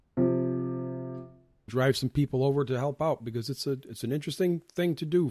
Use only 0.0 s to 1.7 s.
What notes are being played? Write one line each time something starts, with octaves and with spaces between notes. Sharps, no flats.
C3 F3